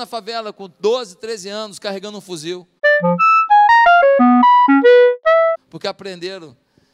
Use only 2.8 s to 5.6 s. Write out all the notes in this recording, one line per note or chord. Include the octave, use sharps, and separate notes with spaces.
D5
F3
E6
G#5
A#5
F5
C#5
B3
B5
C#4
B4
E5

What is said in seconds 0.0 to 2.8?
favela com 12, 13 anos carregando um fuzil,